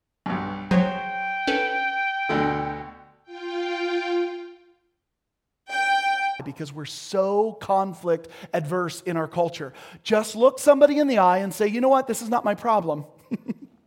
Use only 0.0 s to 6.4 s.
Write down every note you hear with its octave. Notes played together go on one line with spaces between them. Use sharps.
B1 G2
F#3 G#4 C5 C#5 G5
C#4 A4 B4
D2 B2 D3
F4 G5
G5